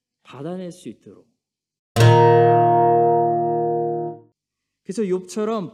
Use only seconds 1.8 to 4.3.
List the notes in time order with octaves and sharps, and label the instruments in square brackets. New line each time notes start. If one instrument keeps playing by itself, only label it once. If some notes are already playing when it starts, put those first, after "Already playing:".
[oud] A#2 D#3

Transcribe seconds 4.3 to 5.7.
그래서 욥처럼